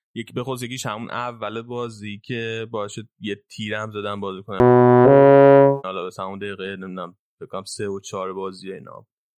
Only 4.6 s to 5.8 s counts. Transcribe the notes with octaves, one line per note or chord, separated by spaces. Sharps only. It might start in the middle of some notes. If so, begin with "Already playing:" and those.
Already playing: B2
C#3